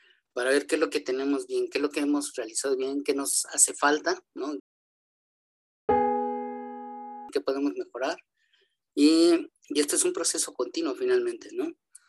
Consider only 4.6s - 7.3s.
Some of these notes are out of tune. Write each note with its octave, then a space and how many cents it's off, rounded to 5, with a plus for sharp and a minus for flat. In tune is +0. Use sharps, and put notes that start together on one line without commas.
B3 +0 G#4 +0 G5 +40